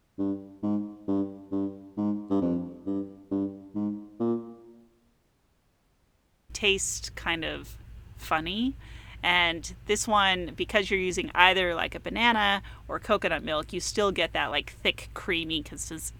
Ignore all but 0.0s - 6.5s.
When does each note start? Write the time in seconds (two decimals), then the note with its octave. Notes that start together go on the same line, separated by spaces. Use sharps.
0.19 G2
0.63 G#2
1.08 G2
1.52 G2
1.97 G#2
2.30 G2
2.42 F2
2.86 G2
3.31 G2
3.75 G#2
4.20 A#2